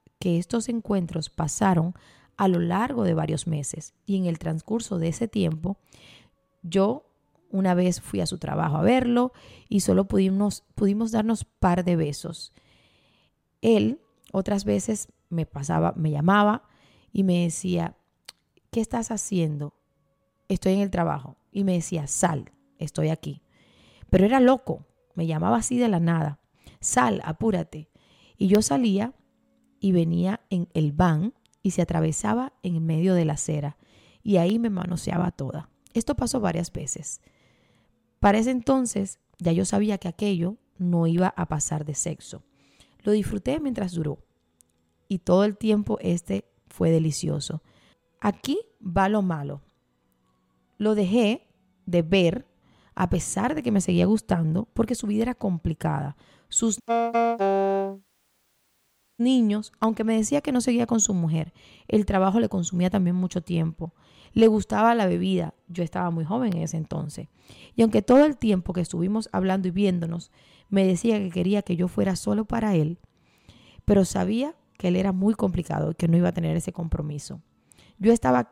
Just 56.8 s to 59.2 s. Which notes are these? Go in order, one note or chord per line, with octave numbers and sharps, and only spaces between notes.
A#3
A#3
G3